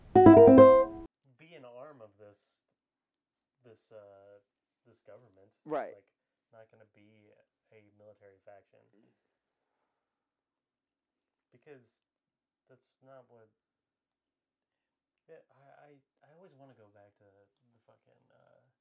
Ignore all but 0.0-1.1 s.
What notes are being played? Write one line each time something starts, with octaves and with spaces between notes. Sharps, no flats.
F#4
E4
A#4
C4
C5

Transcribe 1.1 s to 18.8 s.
be an arm of this, this, uh, this government. Right. Like, not gonna be a military faction. Because that's not what. Yeah, I, I, I always want to go back to the fucking uh,